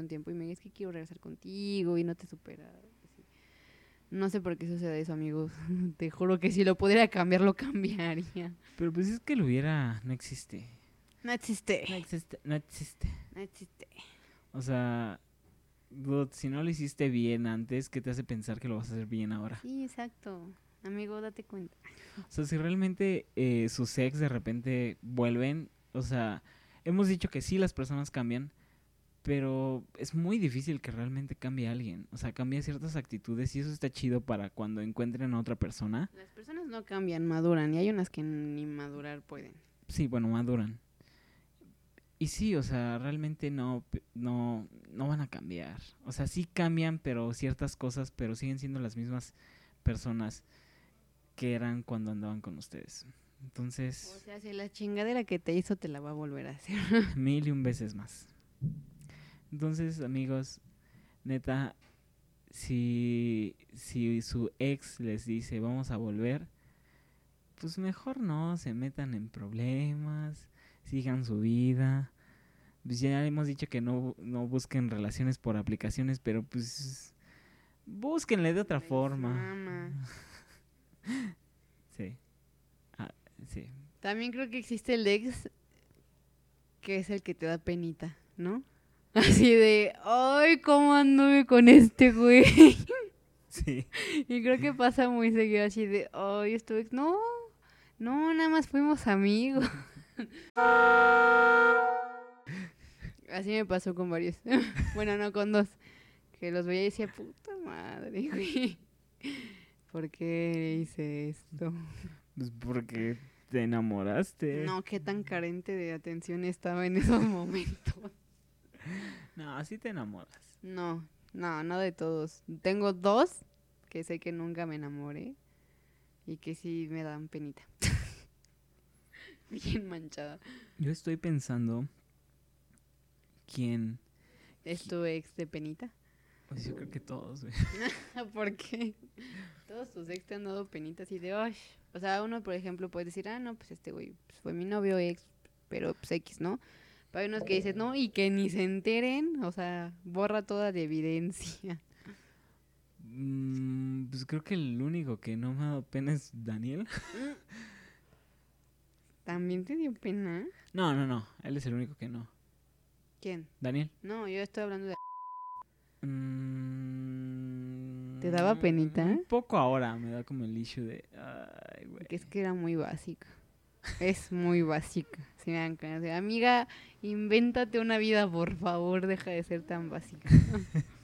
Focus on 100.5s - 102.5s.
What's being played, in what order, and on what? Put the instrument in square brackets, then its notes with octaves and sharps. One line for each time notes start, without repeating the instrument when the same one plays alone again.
[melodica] B3 A#4